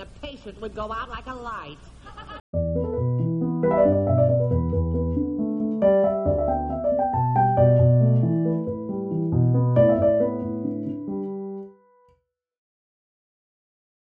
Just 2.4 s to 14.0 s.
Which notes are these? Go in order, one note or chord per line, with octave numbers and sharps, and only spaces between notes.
E2 D5
B3 B4
A4
B2 B4
E3
B3
G3 B4
E5
D5
G2
D5
B2 E5
D5
B3 D5
B4
E2 B4
E2 B4
B3 B4
D3
A3
A3
G3 D5
G3 E5
D2 D5
E5
B3 G5
B3 E5
D5
B3
G5
B2 A5
G3 G5
B2 D5
B2
A3
E3
A3 B4
A2 B4
G3
E3
B2
B3
A2 D5
E5
A2 D5
B3 B4
A2
D3
D3
G3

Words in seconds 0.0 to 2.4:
a patient would go out like a light.